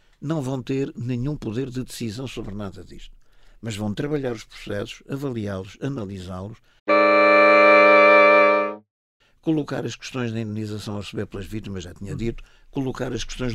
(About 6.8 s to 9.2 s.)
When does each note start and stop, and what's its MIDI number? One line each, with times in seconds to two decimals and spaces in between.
6.88 8.71 44
6.88 8.71 69
6.88 8.71 74